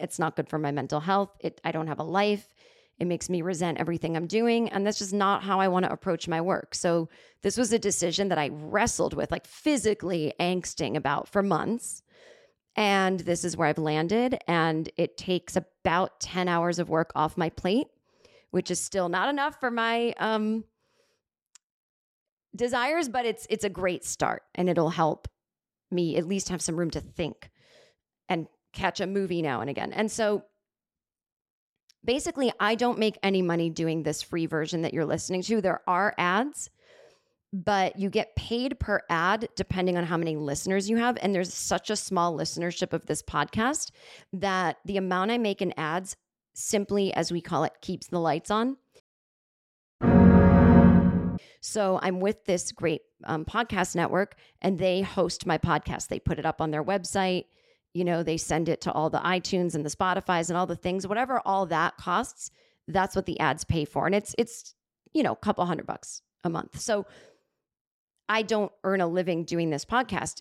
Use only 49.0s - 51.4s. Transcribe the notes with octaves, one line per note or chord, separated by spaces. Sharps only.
G1 E2 C#3 F3 F#3 A#3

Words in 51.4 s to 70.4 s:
So I'm with this great um, podcast network and they host my podcast. They put it up on their website. You know, they send it to all the iTunes and the Spotify's and all the things, whatever all that costs, that's what the ads pay for. And it's, it's, you know, a couple hundred bucks a month. So I don't earn a living doing this podcast.